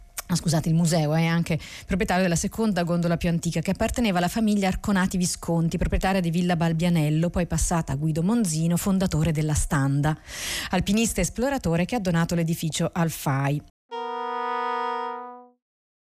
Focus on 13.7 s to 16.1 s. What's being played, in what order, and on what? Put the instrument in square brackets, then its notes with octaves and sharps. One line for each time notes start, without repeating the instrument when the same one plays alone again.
[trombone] B3 [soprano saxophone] A#4